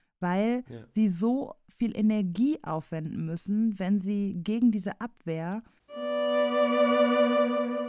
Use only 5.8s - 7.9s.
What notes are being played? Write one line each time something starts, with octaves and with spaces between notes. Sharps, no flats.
B3 D5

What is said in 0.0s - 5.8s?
weil ja. sie so viel Energie aufwenden müssen, wenn sie gegen diese Abwehr